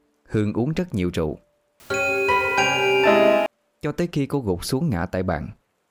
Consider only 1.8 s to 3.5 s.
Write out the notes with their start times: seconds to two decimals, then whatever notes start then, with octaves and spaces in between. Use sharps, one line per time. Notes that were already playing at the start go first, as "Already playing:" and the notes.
1.90 C#4 G4 F6 D#7
2.28 A#4 C5 B5
2.58 C3 G3 C#4 G5 G#5 D7 F7
3.03 G#3 E4 A5